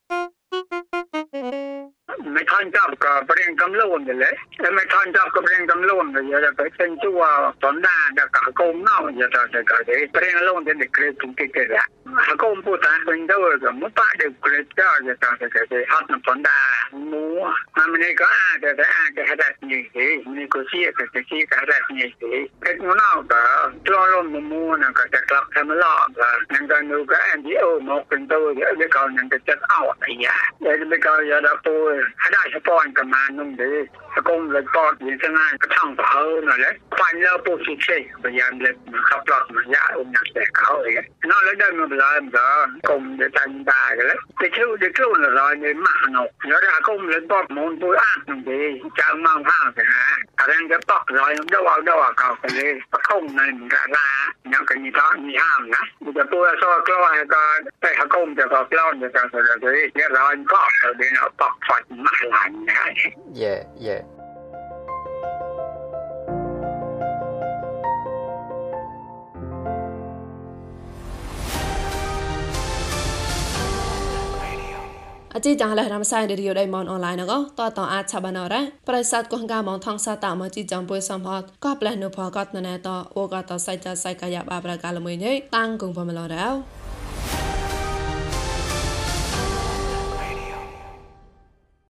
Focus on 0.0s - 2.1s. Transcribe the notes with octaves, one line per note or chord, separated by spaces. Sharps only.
F4
F#4
F4
F4
D#4
C#4
B3
C#4